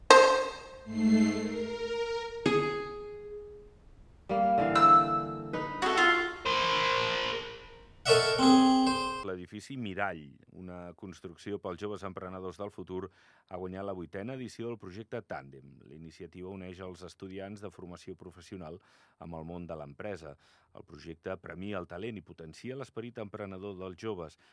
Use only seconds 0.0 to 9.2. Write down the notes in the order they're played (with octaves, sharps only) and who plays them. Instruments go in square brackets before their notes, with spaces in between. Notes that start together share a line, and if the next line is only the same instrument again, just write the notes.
[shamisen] C5
[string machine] G#2 A3 C7
A#4
[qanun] G#4
[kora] G3 A#3
D3 E3 F5
[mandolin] E6
[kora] D#4 B4
[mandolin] F#4 A4
F4
[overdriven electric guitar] A#4 C5
[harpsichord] A4 A#4 C#5 D#5 E5 F#5
C4 G#4
C5